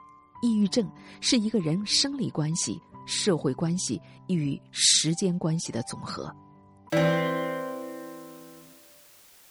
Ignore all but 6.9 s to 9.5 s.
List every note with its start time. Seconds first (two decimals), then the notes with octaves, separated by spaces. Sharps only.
6.92 E3 C4 D5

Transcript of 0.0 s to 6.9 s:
抑郁症是一个人生理关系、社会关系与时间关系的总和。